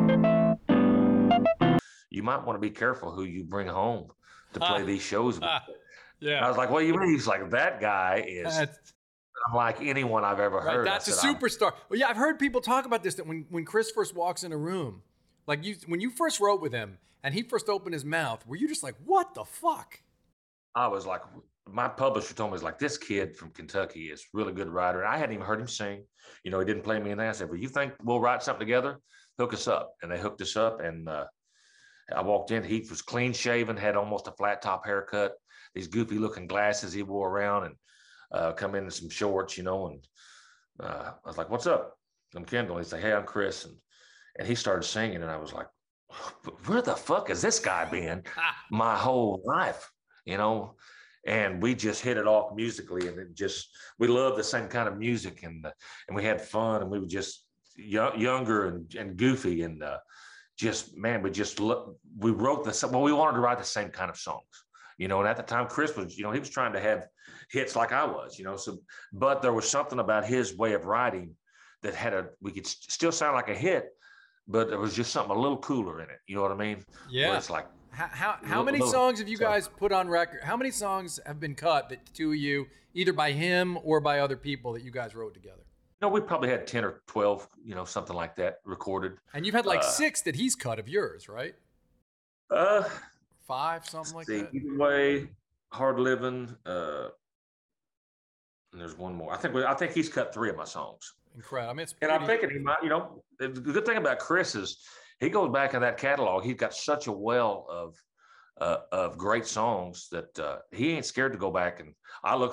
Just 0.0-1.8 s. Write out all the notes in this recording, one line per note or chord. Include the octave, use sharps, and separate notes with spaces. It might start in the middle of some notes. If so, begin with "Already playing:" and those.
Already playing: E3 A3 C4
C5
E5
A2 G3 B3 D4
F5
E5
C3 E3 B3 F4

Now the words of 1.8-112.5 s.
you might want to be careful who you bring home to play these shows." with." I yeah. was like, "What do you mean?" He's like, "That guy is That's, unlike anyone I've ever right, heard." I that's a said, "I'm- superstar. Well, yeah, I've heard people talk about this that when when Chris first walks in a room, like you when you first wrote with him and he first opened his mouth, were you just like, what the fuck? I was like, my publisher told me, was like, this kid from Kentucky is really good writer. I hadn't even heard him sing. You know, he didn't play me in that. I said, well, you think we'll write something together? Hook us up. And they hooked us up. And uh, I walked in. He was clean shaven, had almost a flat top haircut, these goofy looking glasses he wore around, and uh, come in in some shorts, you know. And uh, I was like, what's up? I'm Kendell. He's like, hey, I'm Chris. And, and he started singing. And I was like, where the fuck has this guy been? my whole life, you know. And we just hit it off musically, and it just we loved the same kind of music, and uh, and we had fun, and we were just young, younger and, and goofy, and uh, just man, we just lo- we wrote the well, we wanted to write the same kind of songs, you know. And at the time, Chris was, you know, he was trying to have hits like I was, you know. So, but there was something about his way of writing that had a we could st- still sound like a hit, but there was just something a little cooler in it. You know what I mean? Where Yeah. it's like How, how, how Little- many little- songs have you sorry. guys put on record? How many songs have been cut that the two of you, either by him or by other people that you guys wrote together? know, we probably had 10 or 12, you know, something like that recorded. And you've had like uh, six that he's cut of yours, right? Uh, five, something like see, that. Either way, hard living. Uh, and there's one more. I think I think he's cut three of my songs. Incredible. I mean, it's pretty... and I'm thinking he might. You know, the good thing about Chris is he goes back in that catalog. He's got such a well of uh, of great songs that uh, he ain't scared to go back and I look